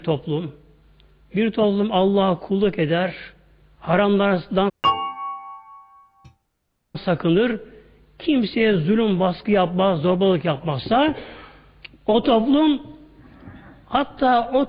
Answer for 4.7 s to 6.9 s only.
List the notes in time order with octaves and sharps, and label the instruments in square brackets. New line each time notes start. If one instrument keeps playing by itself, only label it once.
[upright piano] G5 A5 C#6 F7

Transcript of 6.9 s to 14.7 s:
sakınır, kimseye zulüm, baskı yapmaz, zorbalık yapmazsa o toplum hatta o